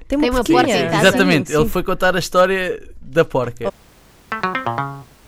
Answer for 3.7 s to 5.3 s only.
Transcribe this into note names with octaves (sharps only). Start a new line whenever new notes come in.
A3
F#3
C4
A#2
C#3